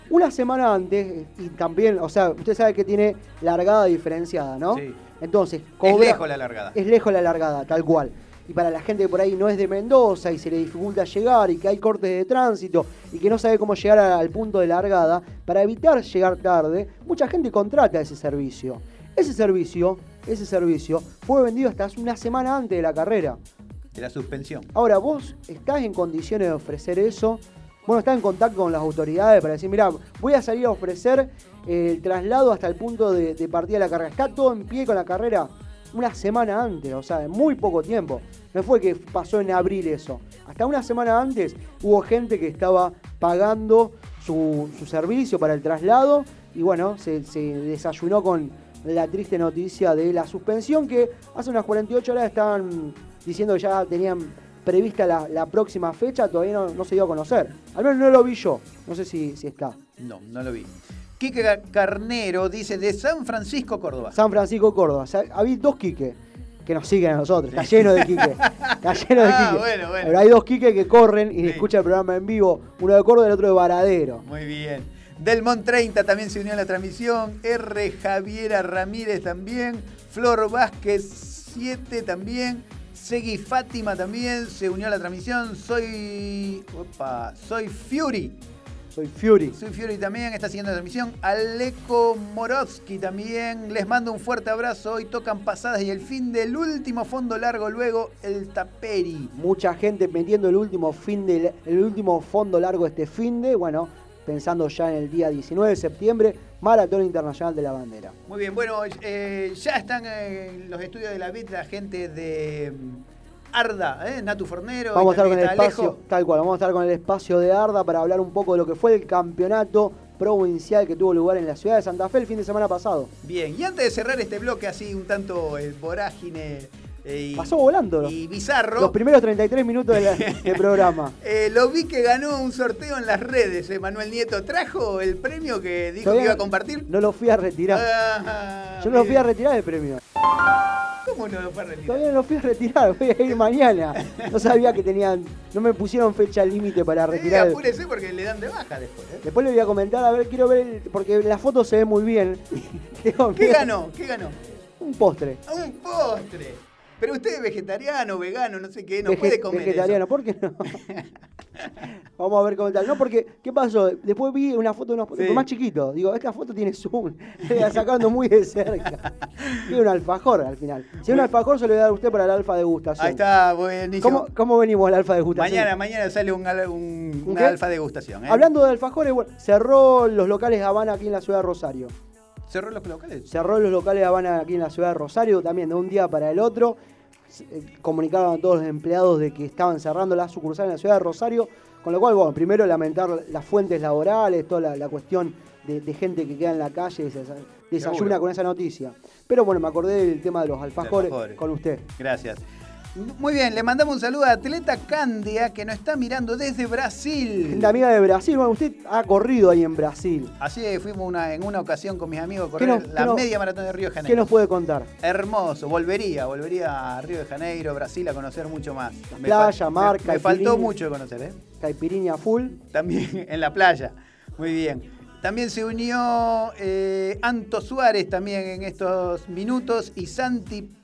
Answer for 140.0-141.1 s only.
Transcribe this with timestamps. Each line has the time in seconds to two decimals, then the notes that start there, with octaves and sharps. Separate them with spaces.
140.16 A5
140.23 C6
140.31 D6
140.39 F6
140.47 G5